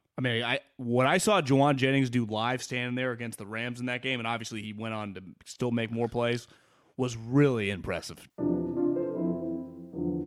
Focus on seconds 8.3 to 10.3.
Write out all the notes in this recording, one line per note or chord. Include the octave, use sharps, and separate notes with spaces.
E2 C3 F3 D4
D4 F4
A4 C5
F2 E3 C4 E4
E2 D3 F3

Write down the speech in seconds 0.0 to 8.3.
I mean, I what I saw Jauan Jennings do live standing there against the Rams in that game, and obviously he went on to still make more plays, was really impressive.